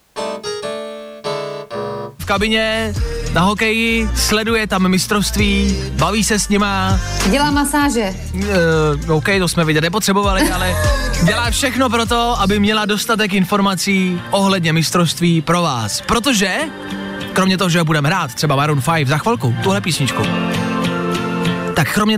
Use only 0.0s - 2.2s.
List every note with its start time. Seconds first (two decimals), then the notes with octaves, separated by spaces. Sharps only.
0.16 C2 A3 D#4 D5 A5 C6
0.44 G#4 A#4 G#5 A#5
0.62 A3 D4 G#5
1.24 D3 G#3 E4 A4
1.71 C#2 A#2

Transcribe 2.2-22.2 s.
v kabině, na hokeji, sleduje tam mistrovství, baví se s nima, Dělá masáže. uh, OK, to jsme vidět nepotřebovali, ale dělá všechno pro to, aby měla dostatek informací ohledně mistrovství pro vás. Protože, kromě toho, že budeme hrát třeba Maroon 5 za chvilku, tuhle písničku, tak kromě